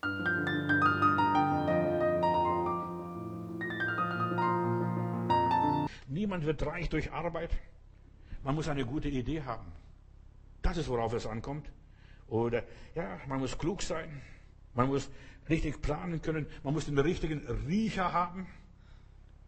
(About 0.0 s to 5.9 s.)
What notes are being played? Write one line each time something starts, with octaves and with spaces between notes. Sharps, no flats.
G2 F6
F3
G6
D3
A6
D3
G2 G6
D#6
G2 F6
G2 D#6
G2 A#5
D3 G5
F2
F3 D#5
F3
F2 D#5
F3
A#5
F2 A#5
F3 C6
F3 D6
F3
F3
A2
F3
A2
A#6
A2
A6
A2 G6
F6
F3 D#6
A#2 F6
D#6
F3
A#5
C6
F3
A#2
F3
F3
A#2
F2 A#5
F2
A5
D3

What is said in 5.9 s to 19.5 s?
Niemand wird reich durch Arbeit. Man muss eine gute Idee haben. Das ist, worauf es ankommt. Oder, ja, man muss klug sein. Man muss richtig planen können. Man muss den richtigen Riecher haben.